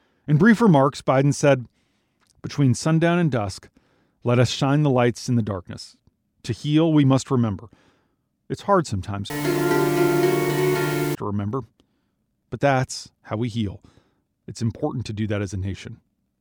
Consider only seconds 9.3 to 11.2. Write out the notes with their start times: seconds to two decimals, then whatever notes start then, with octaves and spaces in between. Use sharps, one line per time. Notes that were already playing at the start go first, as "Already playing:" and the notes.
Already playing: D3 A#3
9.44 F#3 F4
9.71 D3 G4
9.97 F#3 F4
10.23 A#3 F#4
10.49 D3 F#4
10.75 D3 F4